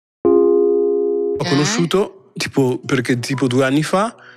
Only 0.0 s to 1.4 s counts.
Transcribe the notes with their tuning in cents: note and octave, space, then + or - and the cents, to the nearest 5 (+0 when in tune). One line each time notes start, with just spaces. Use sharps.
C#4 -30 F4 +0 G#4 -20